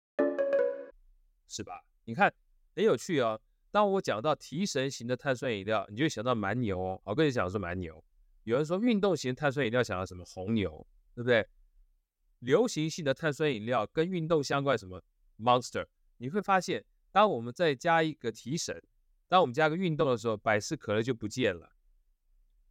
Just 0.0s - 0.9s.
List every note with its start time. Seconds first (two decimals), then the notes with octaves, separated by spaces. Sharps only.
0.19 C#4 F4 A4 D5
0.39 C#5
0.53 C#5
0.59 B4